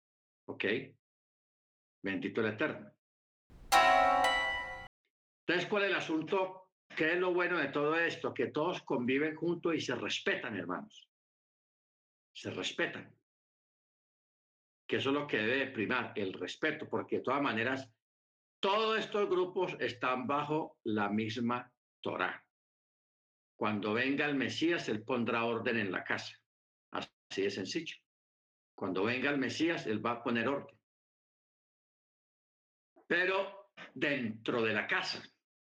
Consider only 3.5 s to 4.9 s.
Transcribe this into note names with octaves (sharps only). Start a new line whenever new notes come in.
C4 C#4 E4 F#4
B5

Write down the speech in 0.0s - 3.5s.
¿Ok? Bendito el Eterno.